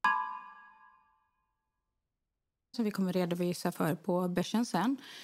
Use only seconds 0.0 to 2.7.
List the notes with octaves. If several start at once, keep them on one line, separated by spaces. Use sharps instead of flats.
A5 B5 C6 D6 G#6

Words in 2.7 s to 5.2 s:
som vi kommer redovisa för på börsen sen.